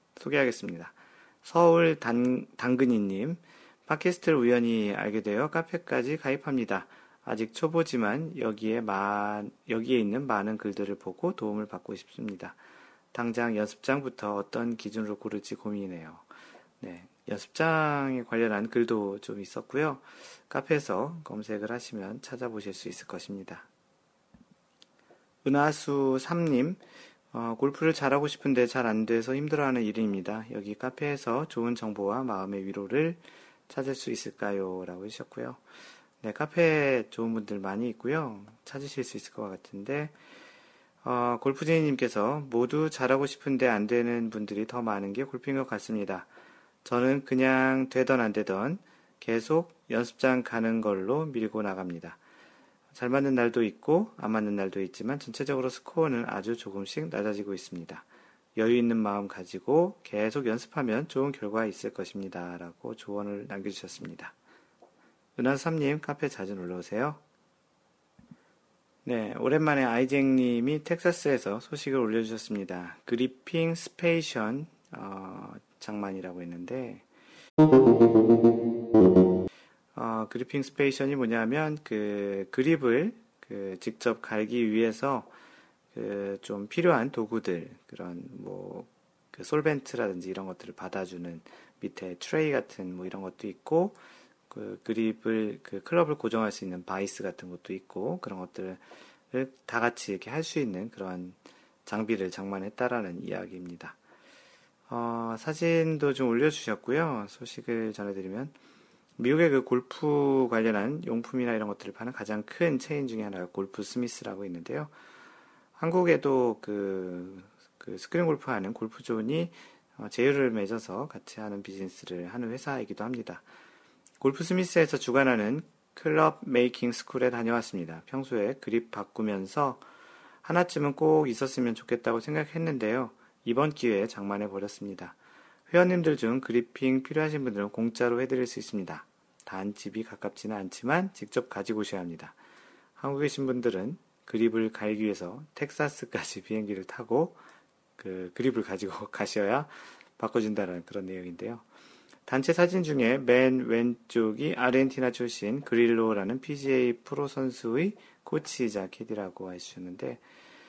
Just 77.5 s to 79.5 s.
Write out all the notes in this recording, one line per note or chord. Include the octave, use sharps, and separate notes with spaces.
D#3
C3
A#2
A#2
A2
A#2
A#2
A2
F#2
F#2